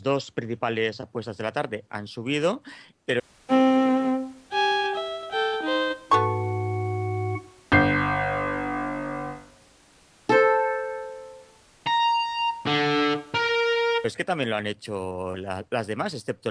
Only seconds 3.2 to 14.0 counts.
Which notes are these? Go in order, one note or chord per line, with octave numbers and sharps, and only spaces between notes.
C4
G4 G#5
E5
A4 G5
D#4 C5
G#2 B3 F#4 A4 F#5 C#6
G1 G6 C7
A4 C5
A#5
D3
A#4